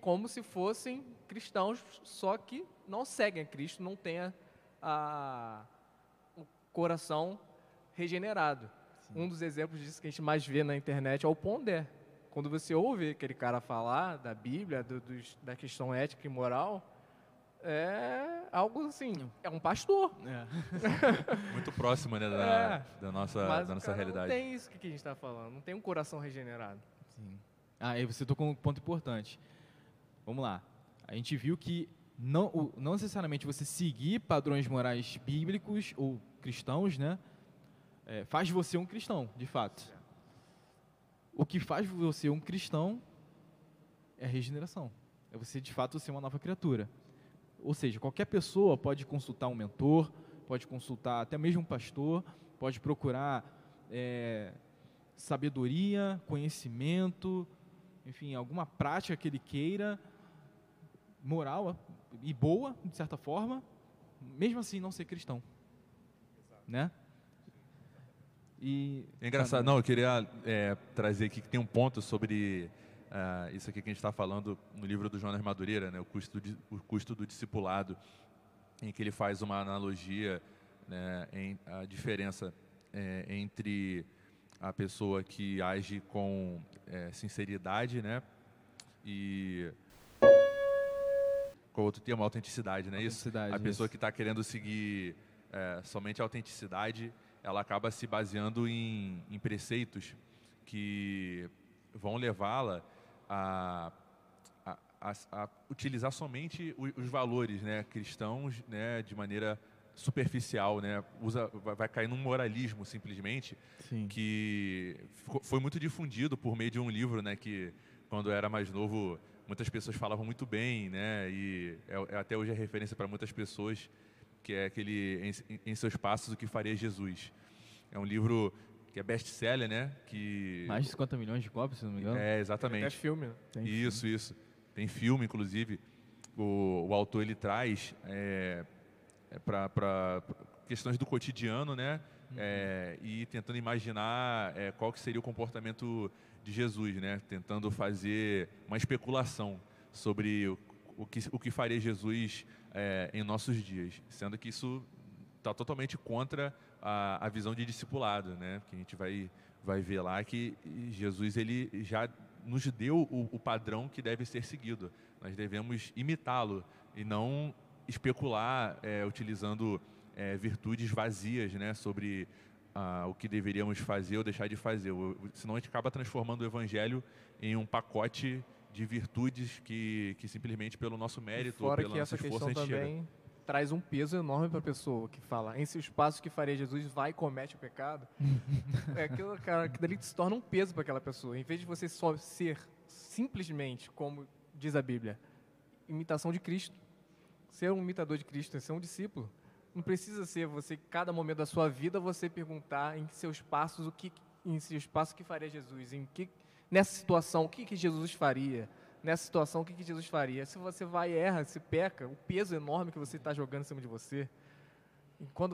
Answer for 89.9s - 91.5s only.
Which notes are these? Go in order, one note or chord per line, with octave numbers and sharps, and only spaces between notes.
C#5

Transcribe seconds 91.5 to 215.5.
com outro termo, autenticidade, né, isso? A pessoa que está querendo seguir é, somente a autenticidade, ela acaba se baseando em, em preceitos que vão levá-la a a, a utilizar somente os, os, valores né, cristãos né, de maneira superficial, né? Usa, vai, vai cair num moralismo simplesmente Sim. que foi muito difundido por meio de um livro, né? Que quando eu era mais novo muitas pessoas falavam muito bem, né? E é, é até hoje é referência para muitas pessoas que é aquele em, em seus passos o que faria Jesus. É um livro que é best-seller, né? Que Mais de 50 milhões de cópias, se não me engano. é Até exatamente. filme. né? Tem isso, isso. Tem filme, inclusive. O, o autor ele traz é, para questões do cotidiano, né? É, e tentando imaginar é, qual que seria o comportamento de Jesus, né? Tentando fazer uma especulação sobre o, o que, o que faria Jesus é, em nossos dias, sendo que isso está totalmente contra a, a visão de discipulado, né? Que a gente vai vai ver lá que Jesus ele já nos deu o, o padrão que deve ser seguido. Nós devemos imitá-lo e não especular é, utilizando é, virtudes vazias, né? Sobre ah, o que deveríamos fazer ou deixar de fazer. Senão a gente acaba transformando o evangelho em um pacote de virtudes que, que simplesmente pelo nosso mérito ou Fora pelo que nosso essa esforço a questão gente chega. também traz um peso enorme para a pessoa que fala, em seus passos que faria Jesus, vai e comete o pecado. é aquilo, cara, que dali se torna um peso para aquela pessoa. Em vez de você só ser simplesmente, como diz a Bíblia, imitação de Cristo, ser um imitador de Cristo, é ser um discípulo. Não precisa ser você, cada momento da sua vida, você perguntar em seus passos o que, em seus passos que faria Jesus, em que nessa situação o que, que Jesus faria, nessa situação o que, que Jesus faria. Se você vai e erra, se peca, o peso enorme que você está jogando em cima de você. Quando